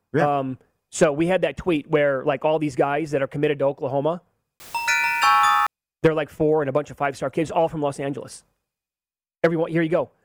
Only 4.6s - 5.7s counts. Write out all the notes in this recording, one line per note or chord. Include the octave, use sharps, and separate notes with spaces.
A#5
F6 F#6 A6 B6 D7 D#7
A#5
G#5 C#6 E6 G6 A6 F7
D#6 A6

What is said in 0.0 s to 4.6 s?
Yeah. Um, so we had that tweet where, like, all these guys that are committed to Oklahoma–